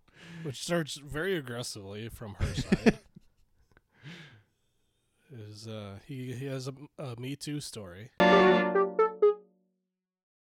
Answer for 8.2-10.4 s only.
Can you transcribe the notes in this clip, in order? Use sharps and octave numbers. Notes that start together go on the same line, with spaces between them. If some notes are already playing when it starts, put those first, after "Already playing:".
Already playing: F#3 A#3 D4 F4
G4
F#4
G4
A4
G#4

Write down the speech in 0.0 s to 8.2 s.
which starts very aggressively from her side. Is uh, he he has a, a Me Too story.